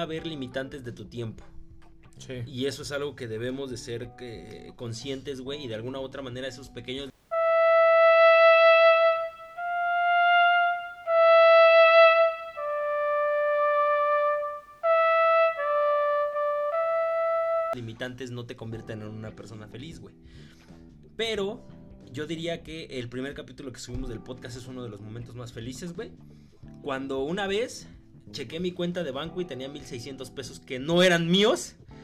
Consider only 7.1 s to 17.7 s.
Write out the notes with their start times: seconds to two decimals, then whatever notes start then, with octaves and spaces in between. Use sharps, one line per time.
7.33 E5
9.59 F5
11.08 E5
12.58 D5
14.84 E5
15.59 D5
16.34 D5
16.72 E5